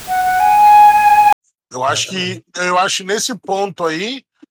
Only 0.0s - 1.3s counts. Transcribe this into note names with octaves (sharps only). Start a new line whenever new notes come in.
F#5
F#5
G#5